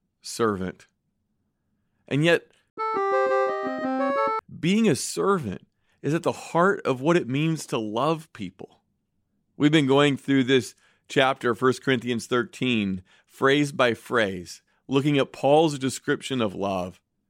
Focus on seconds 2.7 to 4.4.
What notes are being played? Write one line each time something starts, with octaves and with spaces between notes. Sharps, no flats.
A4
G4
C5
G4
D#5
C4
C4
C#5
A4